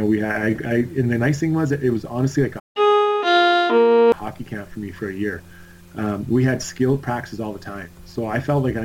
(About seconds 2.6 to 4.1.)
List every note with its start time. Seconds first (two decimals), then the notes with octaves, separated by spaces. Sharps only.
2.77 G#4
3.24 F4
3.72 A#3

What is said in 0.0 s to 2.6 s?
we had, I, I, and the nice thing was it was honestly like a